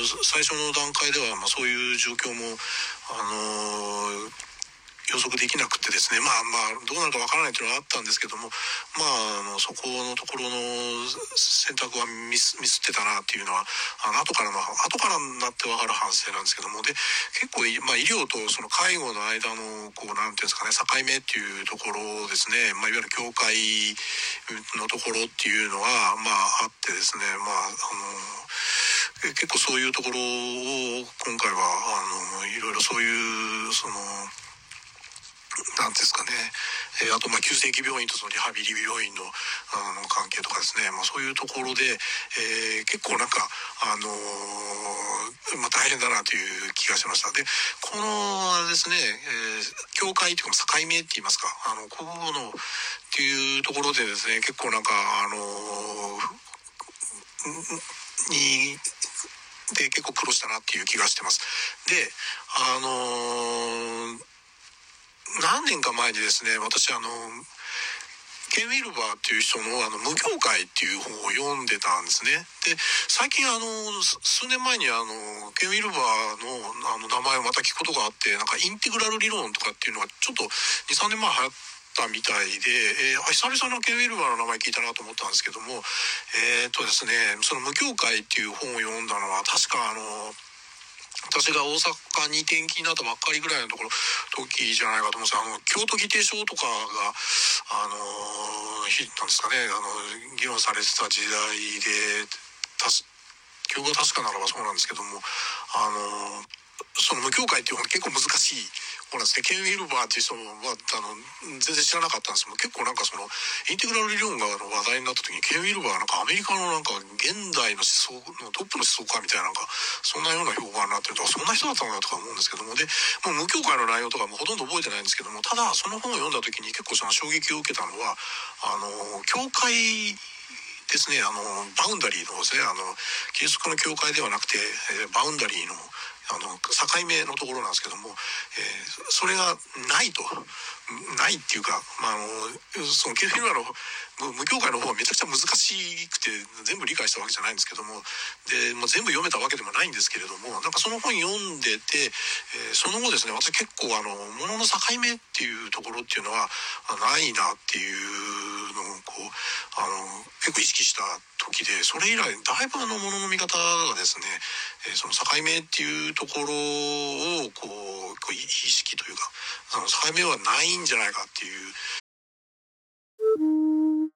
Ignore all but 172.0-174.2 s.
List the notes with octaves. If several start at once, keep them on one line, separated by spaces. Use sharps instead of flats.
A4
D#4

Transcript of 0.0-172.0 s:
最初の段階では、まあ、そういう状況も、あのー予測できなくてですね、まあまあ、どうなるかわからないというのはあったんですけども、まあ、あの、そこのところの選択はミス、ミスってたなっていうのは、あの、後からの、後からになってわかる反省なんですけども、で、結構、まあ、医療とその介護の間の、こう、なんていうんですかね、境目っていうところですね、まあ、いわゆる境界のところっていうのが、まあ、あってですね、まあ、あの、結構そういうところを今回は、あの、いろいろそういう、その、なんですかね、えー、あと、まあ、急性期病院とそのリハビリ病院の、あの、関係とかですね。まあ、そういうところで、えー、結構なんか、あのー、まあ、大変だなという気がしました。で、この、あれですね、えー、境界というか、境目って言いますか、あの、ここの、っていうところでですね、結構なんか、あのに、で結構苦労したなっていう気がしてます。で、あの、何年か前にですね、私あの、ケン・ウィルバーっていう人のあの、無教会っていう本を読んでたんですね。で、最近あの、数年前にあの、ケン・ウィルバーのあの名前をまた聞くことがあって、なんかインテグラル理論とかっていうのがちょっと2、3年前流行っ たみたいで、えー、久々のケン・ウィルバーの名前聞いたなと思ったんですけども、えー、っとですね、その無教会っていう本を読んだのは、確かあの、私が大阪に転勤になったばっかりぐらいのところ、時じゃないかと思うんですあの、京都議定書とかが、あの、なんですかね、あの、議論されてた時代で、たす、記憶が確かならばそうなんですけども、あの、その無教会っていうのは結構難しい方なんですね。ケン・ウィルバーっていう人は、あの、全然知らなかったんですけど、結構なんかその、インテグラル理論が話題になった時に、ケン・ウィルバーはなんかアメリカのなんか現代の思想のトップの思想家みたいななんか、そんなような評価になってるとか、そんな人だったのかとか思うんですけども、で、もう無教会の内容とかもほとんど覚えてないんですけども、ただその本を読んだ時に結構その衝撃を受けたのは、あの、教会ですね、あの、バウンダリーのですね、あの、キリスト教の教会ではなくて、え、バウンダリーの、あの、境目のところなんですけども、えー、それがないと、ないっていうか、まあ、あの、そのケフィルアの無教会の方はめちゃくちゃ難しくて、全部理解したわけじゃないんですけども、で、もう全部読めたわけでもないんですけれども、なんかその本読んでて、えー、その後ですね、私結構あの、ものの境目っていうところっていうのは、ないなっていうのを、こう、あの、結構意識した時で、それ以来、だいぶあの、ものの見方がですね、えー、その境目っていうところを、こう、こう意識というか、あの、境目はないんじゃないかっていう